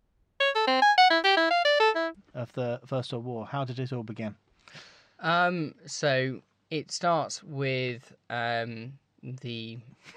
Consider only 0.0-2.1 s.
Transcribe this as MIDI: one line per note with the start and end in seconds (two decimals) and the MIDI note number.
0.40 0.50 73
0.55 0.64 69
0.67 0.80 60
0.82 0.93 80
0.98 1.06 78
1.10 1.19 64
1.24 1.36 67
1.37 1.47 64
1.51 1.61 77
1.65 1.76 74
1.80 1.90 69
1.95 2.08 64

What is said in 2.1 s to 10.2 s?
of the First World War? How did it all begin? Um, so it starts with um, the